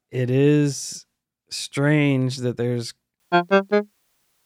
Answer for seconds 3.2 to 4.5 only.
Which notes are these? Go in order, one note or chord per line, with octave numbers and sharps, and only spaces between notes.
F3
G3
G#3